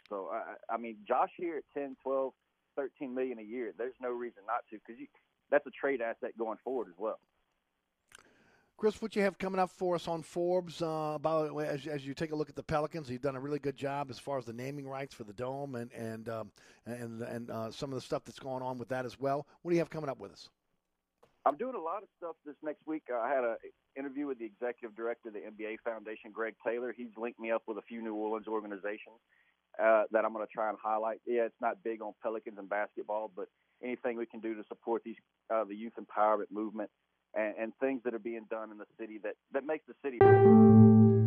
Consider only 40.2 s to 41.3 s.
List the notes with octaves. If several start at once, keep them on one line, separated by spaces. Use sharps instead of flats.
A2 G4
A3
A2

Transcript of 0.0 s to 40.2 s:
So I, I mean, Josh here at 10, 12, 13 million a year, there's no reason not to because that's a trade asset going forward as well. Chris, what you have coming up for us on Forbes uh, about as, as you take a look at the Pelicans? You've done a really good job as far as the naming rights for the dome and and um, and and uh, some of the stuff that's going on with that as well. What do you have coming up with us? I'm doing a lot of stuff this next week. I had an interview with the executive director of the NBA Foundation, Greg Taylor. He's linked me up with a few New Orleans organizations uh, that I'm going to try and highlight. Yeah, it's not big on Pelicans and basketball, but anything we can do to support these uh, the youth empowerment movement and, and things that are being done in the city that that makes the city